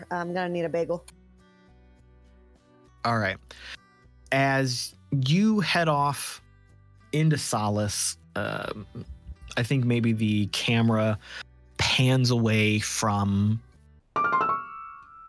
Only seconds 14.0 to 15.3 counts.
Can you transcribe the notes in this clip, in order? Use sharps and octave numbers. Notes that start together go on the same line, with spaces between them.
D6
F6
C6
E6
C#6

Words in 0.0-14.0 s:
I'm going to need a bagel. All right. As you head off into Solace, um, I think maybe the camera pans away from